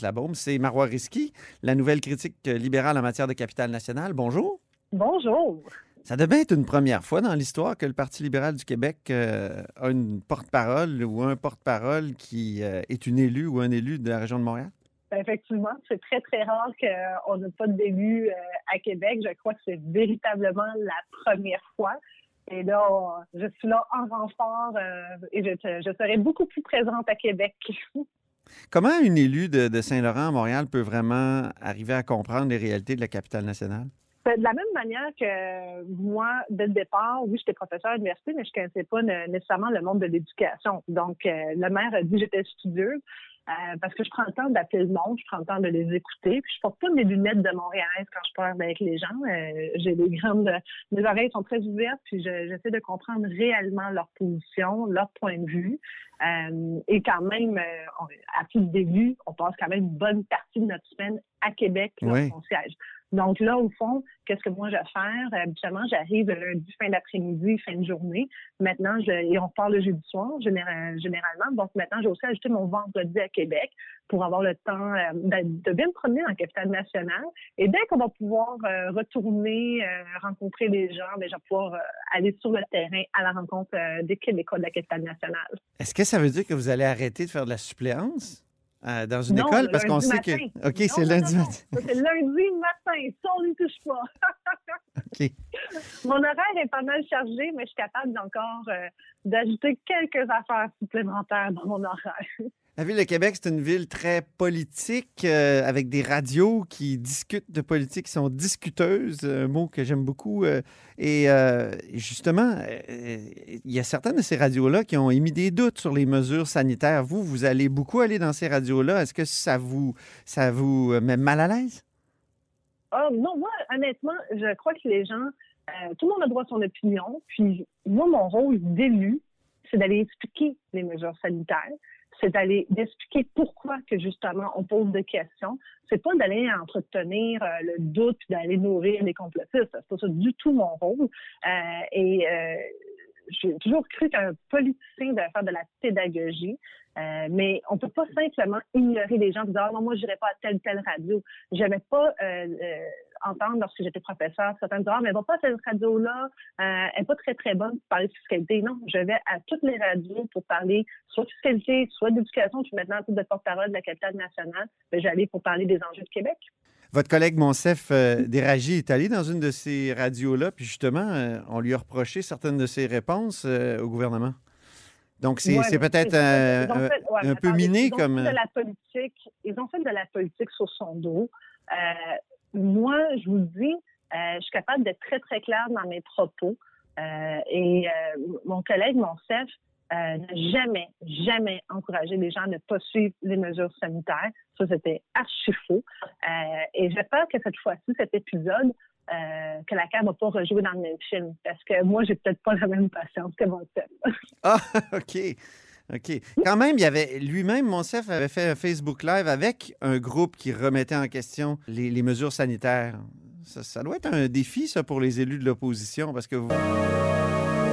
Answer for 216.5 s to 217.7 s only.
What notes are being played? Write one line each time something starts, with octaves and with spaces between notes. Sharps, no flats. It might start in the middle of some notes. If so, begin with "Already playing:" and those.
Already playing: F#2 D#3 A3 C#5 D#5
D#5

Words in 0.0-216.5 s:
Labaume. C'est Marois Risky, la nouvelle critique libérale en matière de capital national. Bonjour. Bonjour. Ça devait être une première fois dans l'histoire que le Parti libéral du Québec euh, a une porte-parole ou un porte-parole qui euh, est une élue ou un élu de la région de Montréal? Ben, Effectivement, c'est très, très rare qu'on n'ait pas de début euh, à Québec. Je crois que c'est véritablement la première fois. Et là, on- je suis là en renfort et je, je serai beaucoup plus présente à Québec. Comment une élue de, de Saint-Laurent à Montréal peut vraiment arriver à comprendre les réalités de la capitale nationale? Ben, De la même manière que moi, dès le départ, oui, j'étais professeur à l'université, mais je ne connaissais pas nécessairement le monde de l'éducation. Donc, euh, le maire a dit que j'étais studieuse euh, parce que je prends le temps d'appeler le monde, je prends le temps de les écouter. Puis je porte pas mes lunettes de Montréal quand je parle avec les gens. Euh, J'ai des grandes, mes oreilles sont très ouvertes, puis je- j'essaie de comprendre réellement leur position, leur point de vue. Euh, et quand même, euh, à tout début, on passe quand même une bonne partie de notre semaine à Québec, là, Oui. son siège. Donc là, au fond, qu'est-ce que moi je vais faire? Euh, Habituellement, j'arrive le lundi, fin d'après-midi, fin de journée. Maintenant, je, et on part le jeudi soir, général- généralement. Donc maintenant, j'ai aussi ajouté mon vendredi à Québec pour avoir le temps euh, de, de bien me promener la capitale nationale. Et dès qu'on va pouvoir euh, retourner, rencontrer les gens, ben, je vais pouvoir aller sur le terrain à la rencontre des Québécois de la capitale nationale. Est-ce que ça veut dire que vous allez arrêter de faire de la suppléance? Euh, dans une Non, école? le Parce qu'on sait que. OK, c'est lundi matin. C'est lundi matin. Ça, on n'y touche pas. OK. Mon horaire est pas mal chargé, mais je suis capable encore euh, d'ajouter quelques affaires supplémentaires dans mon horaire. La ville de Québec, c'est une ville très politique, euh, avec des radios qui discutent de politique, qui sont discuteuses, un mot que j'aime beaucoup. euh, et euh, justement, il y a certaines de ces radios-là qui ont émis des doutes sur les mesures sanitaires. Vous, vous allez beaucoup aller dans ces radios-là. Est-ce que ça vous, ça vous met mal à l'aise? Ah, non, moi, honnêtement, je crois que les gens, tout le monde a droit à son opinion. Puis, moi, mon rôle d'élu, c'est d'aller expliquer les mesures sanitaires. C'est d'aller d'expliquer pourquoi que justement on pose des questions. C'est pas d'aller entretenir euh, le doute puis d'aller nourrir les complotistes. C'est pas ça du tout mon rôle. Euh, et euh, j'ai toujours cru qu'un politicien devait faire de la pédagogie, euh, mais on peut pas simplement ignorer les gens en disant ah, non moi j'irai pas à telle telle radio. J'aimais pas euh, euh, entendre lorsque j'étais professeur certains disaient ah mais va pas à cette radio là, euh, elle est pas très très bonne pour parler de fiscalité. Non, je vais à toutes les radios pour parler soit de fiscalité, soit d'éducation. Je suis maintenant en titre de porte-parole de la capitale nationale. Ben, j'allais pour parler des enjeux de Québec. Votre collègue Monsef euh, Déragi est allé dans une de ces radios-là, puis justement, euh, on lui a reproché certaines de ses réponses euh, au gouvernement. Donc, c'est Ouais, mais peut-être euh, un, fait- ouais, un mais peu miné ils ont comme. fait de la politique. Ils ont fait de la politique sur son dos. Euh, moi, je vous dis, euh, je suis capable d'être très très claire dans mes propos. Euh, et euh, mon collègue, mon chef, euh, n'a jamais, jamais encouragé les gens à ne pas suivre les mesures sanitaires. Ça, c'était archi faux. Euh, et j'espère que cette fois-ci, cet épisode que la CAQ va pas rejouer dans le même film. Parce que moi, j'ai peut-être pas la même patience que Monsef. Ah, OK. OK. Quand même, il y avait lui-même, Monsef avait fait un Facebook Live avec un groupe qui remettait en question les, mesures sanitaires. Ça, ça, doit être un défi, ça, pour les élus de l'opposition, parce que vous